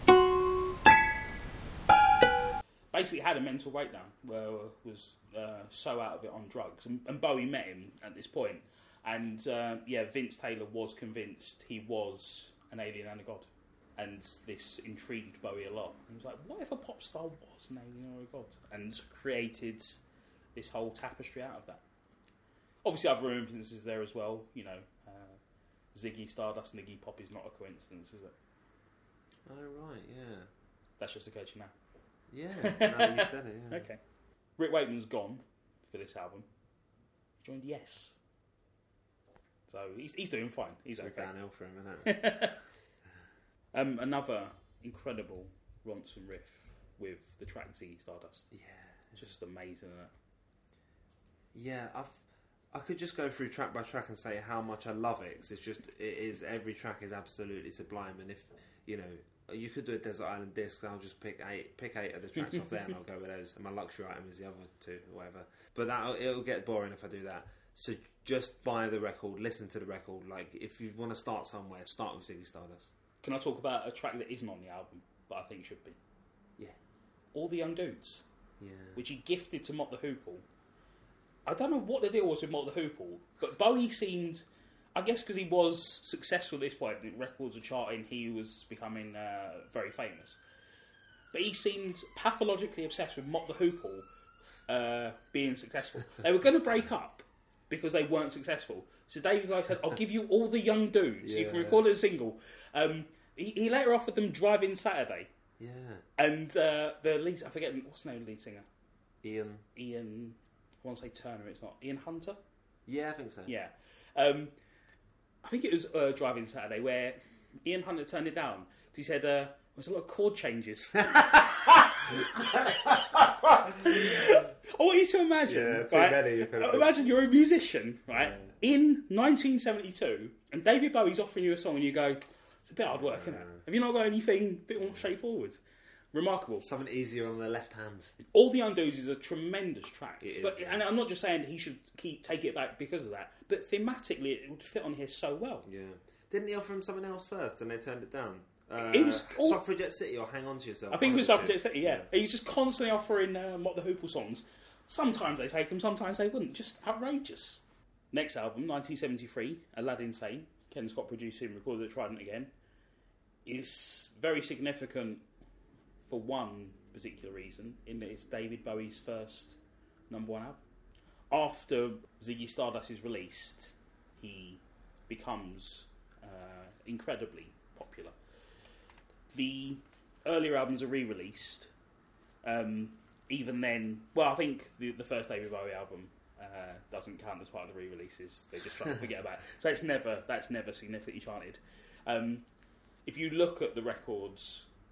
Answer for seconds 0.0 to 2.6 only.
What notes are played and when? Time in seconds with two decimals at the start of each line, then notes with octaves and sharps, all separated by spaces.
0.08 F#4 C6
0.86 A5 G#6 B6 C#7
1.89 G5 G#5 F6
2.22 B4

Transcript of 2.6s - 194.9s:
basically had a mental breakdown, where was uh, so out of it on drugs. And, and Bowie met him at this point. And uh, yeah, Vince Taylor was convinced he was an alien and a god. And this intrigued Bowie a lot. He was like, what if a pop star was an alien or a god? And created this whole tapestry out of that. Obviously, other influences there as well. You know, uh, Ziggy Stardust and Iggy Pop is not a coincidence, is it? Oh, right, yeah. That's just to you now. Yeah, no, you said it, yeah. Okay. Rick Wakeman's gone for this album. He joined Yes. So he's, he's doing fine. He's It's okay. downhill for him, isn't it? Um, another incredible Ronson riff with the track Ziggy Stardust. yeah. Just amazing, isn't it? Yeah, I've, I could just go through track by track and say how much I love it because it's just it is every track is absolutely sublime. And if you know, you could do a Desert Island disc. I'll just pick eight, pick eight of the tracks off there, and I'll go with those. And my luxury item is the other two, or whatever. But that it'll get boring if I do that. So just buy the record, listen to the record. Like if you want to start somewhere, start with Ziggy Stardust. Can I talk about a track that isn't on the album, but I think it should be? Yeah, All the Young Dudes, yeah. which he gifted to Mott the Hoople. I don't know what the deal was with Mott the Hoople, but Bowie seemed, I guess because he was successful at this point, the records were charting, he was becoming uh, very famous. But he seemed pathologically obsessed with Mott the Hoople uh, being successful. They were going to break up because they weren't successful. So David Bowie said, "I'll give you all the young dudes. You can Yeah. record a single." Um, he, he later offered them "Drive-In Saturday," Yeah. and uh, the lead I forget what's the name of the lead singer. Ian. Ian, want to say Turner. It's not Ian Hunter. Yeah, I think so. Yeah, um, I think it was uh, Drive-In Saturday where Ian Hunter turned it down because he said uh, there's a lot of chord changes. I want you to imagine. Yeah, too right? many, if. Imagine you're a musician, right? Yeah. In 1972, and David Bowie's offering you a song, and you go, "It's a bit hard work, isn't it? Have you not got anything a bit more straightforward?" Remarkable. Something easier on the left hand. All the Young Dudes is a tremendous track. It is. But and I'm not just saying he should keep take it back because of that, but thematically it would fit on here so well. Yeah. Didn't he offer him something else first and they turned it down? Uh, It was all- Suffragette City or Hang On to Yourself. I think it was Suffragette. City, yeah. He's just constantly offering uh, Mott the Hoople songs. Sometimes they take them, sometimes they wouldn't. Just outrageous. Next album, 1973, Aladdin Sane. Ken Scott produced him, recorded at Trident again. Is very significant for one particular reason, in that it's David Bowie's first number one album. After Ziggy Stardust is released, he becomes uh, incredibly popular. The earlier albums are re-released. Um, even then, well, I think the, the first David Bowie album uh, doesn't count as part of the re-releases. They're just trying to forget about it. So it's never that's never significantly charted. Um, if you look at the records